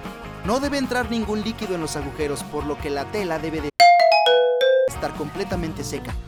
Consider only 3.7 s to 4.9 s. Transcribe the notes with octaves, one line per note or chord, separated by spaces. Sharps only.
F5
E5
G#5
B4
C5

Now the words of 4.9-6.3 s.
estar completamente seca.